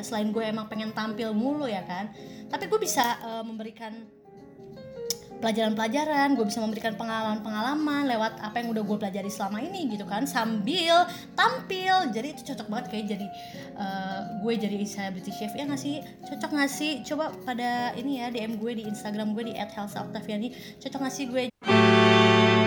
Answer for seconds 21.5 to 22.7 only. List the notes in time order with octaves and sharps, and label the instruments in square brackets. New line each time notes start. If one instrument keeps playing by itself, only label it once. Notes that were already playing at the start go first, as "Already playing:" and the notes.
[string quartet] A2 F#3 A3 G4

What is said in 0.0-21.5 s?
Selain gue emang pengen tampil mulu ya kan? Tapi gue bisa eh, memberikan pelajaran-pelajaran, gue bisa memberikan pengalaman-pengalaman lewat apa yang udah gue pelajari selama ini gitu kan sambil tampil. Jadi itu cocok banget kayak jadi eh, gue jadi celebrity chef ya nggak sih? Cocok nggak sih? Coba pada ini ya DM gue di Instagram gue di @helsaoctaviani cocok nggak sih gue